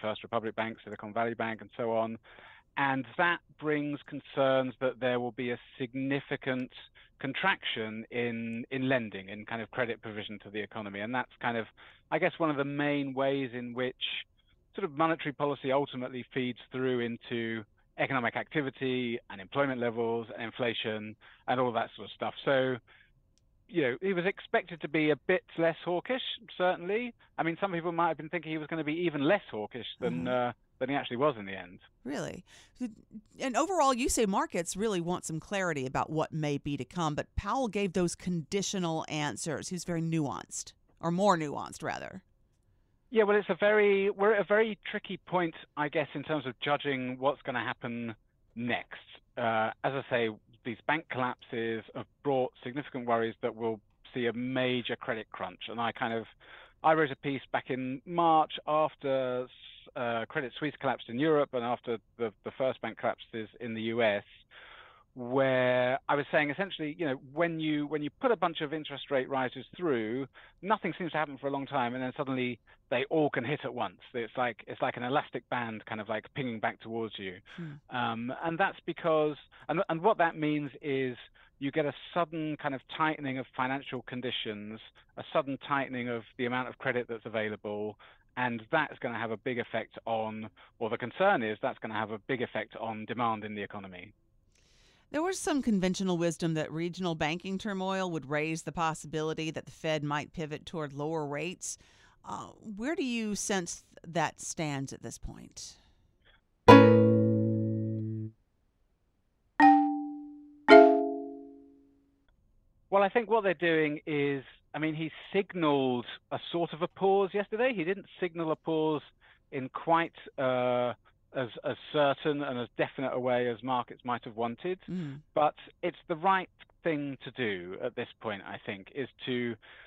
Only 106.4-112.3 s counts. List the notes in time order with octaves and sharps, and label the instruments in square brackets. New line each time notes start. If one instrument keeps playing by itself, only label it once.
[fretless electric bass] A2 [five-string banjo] C#4 A#4 B4
[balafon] D4 G5
C#4 E4 G#4 E5 F5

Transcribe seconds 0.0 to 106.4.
First Republic Bank, Silicon Valley Bank, and so on. And that brings concerns that there will be a significant contraction in in lending in kind of credit provision to the economy. And that's kind of i guess one of the main ways in which sort of monetary policy ultimately feeds through into economic activity and employment levels and inflation and all that sort of stuff. So you know he was expected to be a bit less hawkish certainly. I mean some people might have been thinking he was going to be even less hawkish than mm-hmm. uh, than he actually was in the end. Really? And overall, you say markets really want some clarity about what may be to come, but Powell gave those conditional answers. He's very nuanced, or more nuanced, rather. Yeah, well, it's a very we're at a very tricky point, I guess, in terms of judging what's going to happen next. Uh, as I say, these bank collapses have brought significant worries that we'll see a major credit crunch, and I kind of I wrote a piece back in March after uh, Credit Suisse collapsed in Europe and after the, the first bank collapses in the US, where I was saying essentially, you know, when you when you put a bunch of interest rate rises through, nothing seems to happen for a long time, and then suddenly they all can hit at once. It's like it's like an elastic band, kind of like pinging back towards you, hmm. um, and that's because and and what that means is you get a sudden kind of tightening of financial conditions, a sudden tightening of the amount of credit that's available, and that's going to have a big effect on, or the concern is that's going to have a big effect on demand in the economy. There was some conventional wisdom that regional banking turmoil would raise the possibility that the Fed might pivot toward lower rates. Uh, where do you sense that stands at this point?